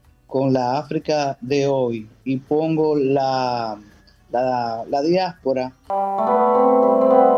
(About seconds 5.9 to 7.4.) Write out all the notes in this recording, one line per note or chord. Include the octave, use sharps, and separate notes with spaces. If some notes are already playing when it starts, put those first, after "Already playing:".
Already playing: G3
A3
B3
C4
G3
C4
B3